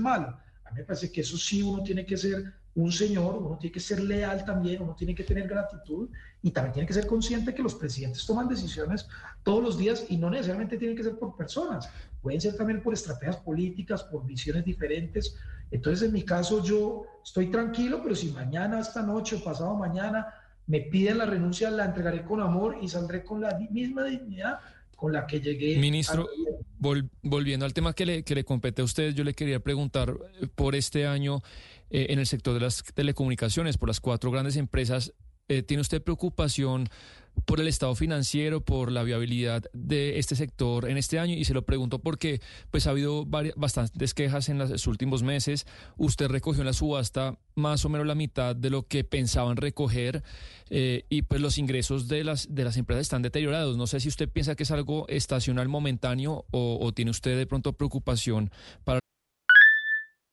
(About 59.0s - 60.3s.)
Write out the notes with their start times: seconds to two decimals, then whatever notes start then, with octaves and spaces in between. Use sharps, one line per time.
59.49 F#6
59.55 G#6
59.61 A6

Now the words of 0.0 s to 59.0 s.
malo. A mí me parece que eso sí uno tiene que ser un señor, uno tiene que ser leal también, uno tiene que tener gratitud y también tiene que ser consciente que los presidentes toman decisiones todos los días y no necesariamente tienen que ser por personas, pueden ser también por estrategias políticas, por visiones diferentes. Entonces, en mi caso, yo estoy tranquilo, pero si mañana, esta noche o pasado mañana me piden la renuncia, la entregaré con amor y saldré con la misma dignidad con la que llegué. Ministro, volviendo al tema que le, que le compete a usted, yo le quería preguntar eh, por este año eh, en el sector de las telecomunicaciones, por las cuatro grandes empresas, eh, ¿tiene usted preocupación por el estado financiero, por la viabilidad de este sector en este año y se lo pregunto porque pues ha habido varias, bastantes quejas en los últimos meses. Usted recogió en la subasta más o menos la mitad de lo que pensaban recoger eh, y pues los ingresos de las de las empresas están deteriorados. No sé si usted piensa que es algo estacional momentáneo o, tiene usted de pronto preocupación para